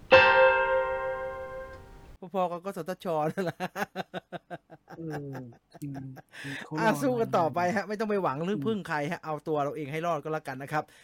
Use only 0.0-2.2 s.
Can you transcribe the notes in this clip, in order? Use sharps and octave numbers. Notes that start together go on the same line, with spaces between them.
G4 A#4 C5 A5 G6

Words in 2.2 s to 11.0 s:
พอๆกับกสทชนั่นแหละเออจริงเขาอะรสู้กันต่อไปฮะ ไม่ต้องไปหวังหรือพึ่งใครฮะ เอาตัวเราเองให้รอดก็แล้วกันนะครับ